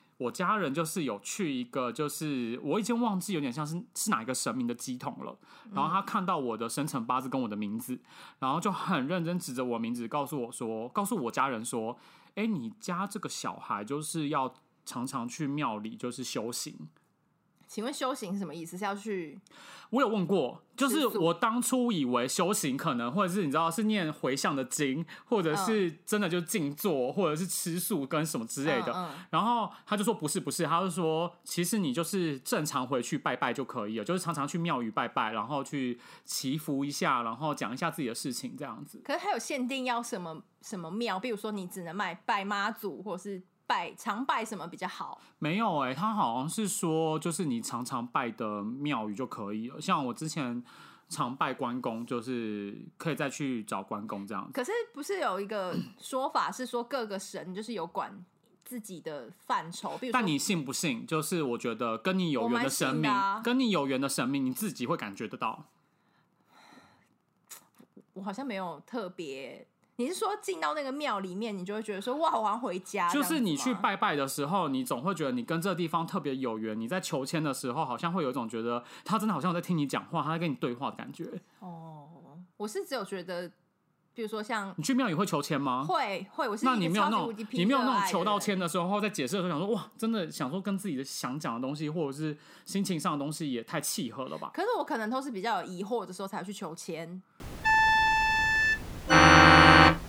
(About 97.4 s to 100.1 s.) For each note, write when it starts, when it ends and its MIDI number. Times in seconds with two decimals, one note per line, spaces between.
97.64 98.73 81
99.09 99.88 40
99.09 99.88 51
99.09 99.88 60
99.09 99.88 90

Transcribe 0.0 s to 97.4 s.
我家人就是有去一个，就是我已经忘记有点像是是哪一个神明的鸡桶了，然后他看到我的生辰八字跟我的名字，然后就很认真指着我名字告诉我说，告诉我家人说，哎，你家这个小孩就是要。常常去庙里就是修行，请问修行是什么意思？是要去我有问过，就是我当初以为修行可能，或者是你知道是念回向的经，或者是真的就静坐，或者是吃素跟什么之类的。嗯嗯然后他就说不是不是，他就说其实你就是正常回去拜拜就可以了，就是常常去庙宇拜拜，然后去祈福一下，然后讲一下自己的事情这样子。可是它有限定要什么什么庙，比如说你只能拜拜妈祖，或者是拜常拜什么比较好？没有哎、他好像是说，就是你常常拜的庙宇就可以了。像我之前常拜关公，就是可以再去找关公这样子。可是不是有一个说法是说各个神就是有管自己的范畴，比如但你信不信？就是我觉得跟你有缘的神明，啊跟你有缘的神明，你自己会感觉得到。我好像没有特别。你是说进到那个庙里面，你就会觉得说哇，我要回家，就是你去拜拜的时候，你总会觉得你跟这个地方特别有缘。你在求签的时候，好像会有一种觉得他真的好像在听你讲话，他在跟你对话的感觉。哦，我是只有觉得，比如说像你去庙宇会求签吗？会会，我是那你没有那种你没有那种求到人签的时候，在解释的时候想说，哇，真的想说跟自己的想讲的东西，或者是心情上的东西也太契合了吧？可是我可能都是比较有疑惑的时候才去求签，